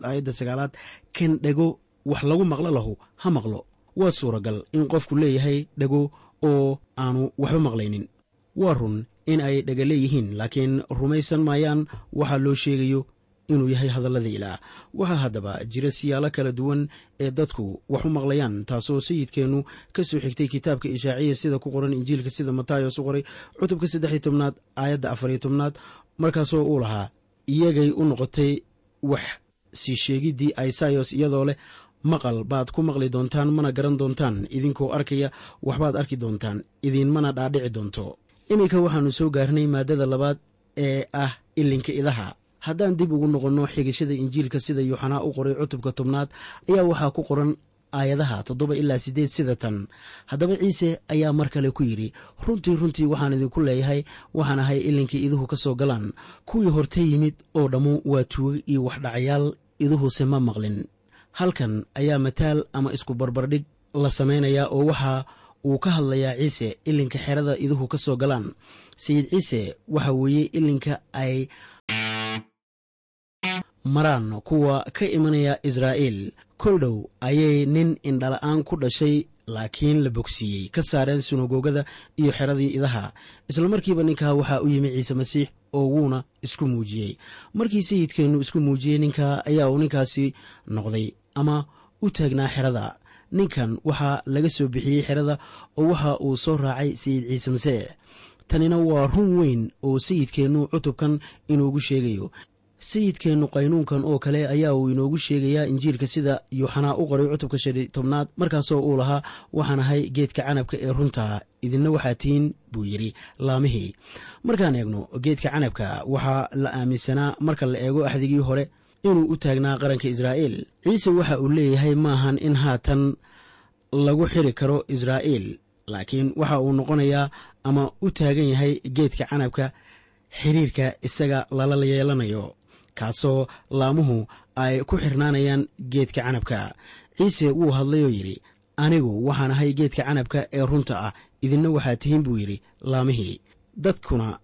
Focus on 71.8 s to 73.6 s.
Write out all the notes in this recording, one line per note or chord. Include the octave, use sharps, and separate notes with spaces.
A2
F#3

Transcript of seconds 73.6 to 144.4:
maraan kuwa ka imanaya israa'iil. Kol dhow ayay nin indhala-aan ku dhashay laakiin la bogsiiyey ka saareen sunagoogada iyo xeradii idaha. Isla markiiba ninkaa waxaa u yimi ciise masiix oo wuuna isku muujiyey. Markii sayidkeennu isku muujiyey ninkaa ayaa uu ninkaasi noqday ama u taagnaa xerada ninkan waxaa laga soo bixiyey xerada oo waxa uu soo raacay sayid ciise masiix tanina waa run weyn oo sayidkeennu cutubkan inuugu sheegayo. Sayidkeennu qaynuunkan oo kale ayaa uu inoogu sheegayaa injiilka sida yuuxanaa u qoray cutubka shan tobnaad markaasoo uu lahaa waxaan ahay geedka canabka ee runta idinna waxaa tihiin buu yidhi laamihii. Markaan eegno geedka canabka waxaa la aaminsanaa marka la eego axdigii hore inuu u taagnaa qaranka israa'iil. Ciise waxa uu leeyahay maahan in haatan lagu xiri karo israa'iil. Laakiin waxa uu noqonayaa ama u taagan yahay geedka canabka xiriirka isaga lala yeelanayo kaasoo laamuhu ay ku xirnaanayaan geedka canabka. Ciise wuu hadlayoo yidhi anigu waxaan ahay geedka canabka ee runta ah idinna waxaa tihiin buu yidhi laamihii. Dadkuna